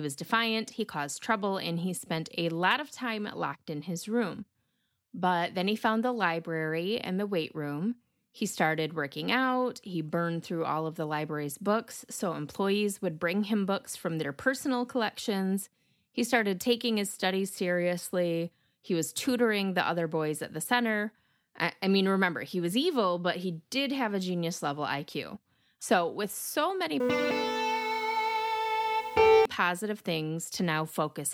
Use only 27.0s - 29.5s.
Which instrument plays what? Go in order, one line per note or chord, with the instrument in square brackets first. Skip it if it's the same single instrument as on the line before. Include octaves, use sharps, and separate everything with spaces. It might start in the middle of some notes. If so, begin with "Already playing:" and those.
Already playing: [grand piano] B3
[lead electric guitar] D4
A4
[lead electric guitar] G4 [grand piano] A4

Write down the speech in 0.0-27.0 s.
was defiant, he caused trouble, and he spent a lot of time locked in his room. But then he found the library and the weight room. He started working out. He burned through all of the library's books, so employees would bring him books from their personal collections. He started taking his studies seriously. He was tutoring the other boys at the center. I, I mean, remember, he was evil, but he did have a genius level IQ. So, with so many